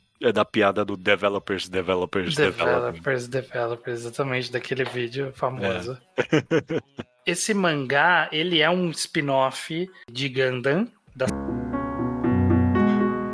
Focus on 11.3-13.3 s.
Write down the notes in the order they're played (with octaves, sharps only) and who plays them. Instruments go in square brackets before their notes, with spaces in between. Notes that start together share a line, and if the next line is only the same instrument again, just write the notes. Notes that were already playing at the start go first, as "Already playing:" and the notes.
Already playing: [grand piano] C#2 G#3 C#4
B2
C#4
B2
[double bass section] F#2 [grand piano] B2
[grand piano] B2
[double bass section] G#3 [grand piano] F#4
[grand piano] F#4